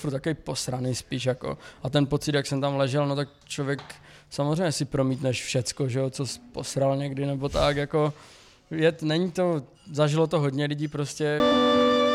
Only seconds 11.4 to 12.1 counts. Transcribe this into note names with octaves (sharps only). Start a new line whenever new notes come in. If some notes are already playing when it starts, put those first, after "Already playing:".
Already playing: B3 D4 D5
B3 D4
B3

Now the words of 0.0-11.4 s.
furt takový posraný spíš jako a ten pocit, jak jsem tam ležel, no tak člověk samozřejmě si promítneš všecko, že jo, co jsi posral někdy nebo tak jako je, není to, zažilo to hodně lidí prostě,